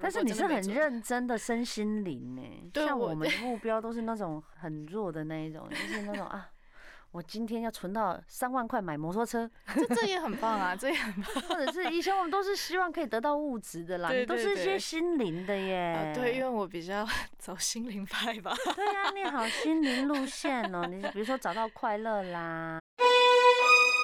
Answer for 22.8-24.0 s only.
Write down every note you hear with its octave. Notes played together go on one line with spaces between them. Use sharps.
B4
D#6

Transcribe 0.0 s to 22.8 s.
但是你是很认真的身心灵呢，像我们的目标都是那种很弱的那一种，就是那种 啊。我今天要存到三万块买摩托车，这这也很棒啊， 这也很棒。或者是以前我们都是希望可以得到物质的啦，对对对，都是一些心灵的耶。啊，对，因为我比较走心灵派吧。对呀，你好心灵路线哦， 你比如说找到快乐啦。